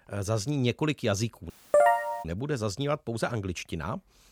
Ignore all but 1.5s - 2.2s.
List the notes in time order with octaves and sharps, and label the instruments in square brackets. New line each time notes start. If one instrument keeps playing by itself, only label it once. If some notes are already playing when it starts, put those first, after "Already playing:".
[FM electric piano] D5
F5
A#5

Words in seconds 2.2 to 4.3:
Nebude zaznívat pouze angličtina,